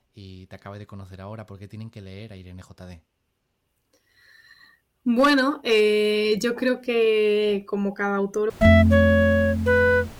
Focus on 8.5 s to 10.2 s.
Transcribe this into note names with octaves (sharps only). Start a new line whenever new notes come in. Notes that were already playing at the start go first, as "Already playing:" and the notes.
F2 A3 E5
C#5
B4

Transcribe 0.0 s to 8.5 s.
y te acabe de conocer ahora, porque tienen que leer a Irene JD. Bueno, eh, yo creo que como cada autor